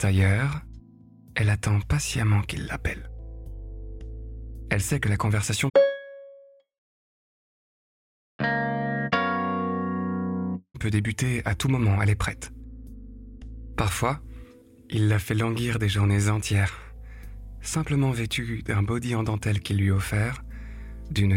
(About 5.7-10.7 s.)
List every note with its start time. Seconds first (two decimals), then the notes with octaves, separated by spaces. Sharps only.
5.75 C#5
8.40 C#2 A#3
9.13 F#2 B3 A#4 C#5 F5